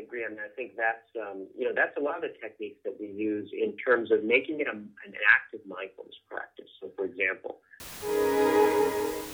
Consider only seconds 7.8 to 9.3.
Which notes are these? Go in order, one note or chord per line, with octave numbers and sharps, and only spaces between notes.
C#4 D#4 G#4 A#4 B4